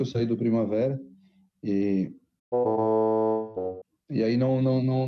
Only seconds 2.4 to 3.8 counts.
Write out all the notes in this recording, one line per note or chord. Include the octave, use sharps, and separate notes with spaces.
B2
A2
A2
F#2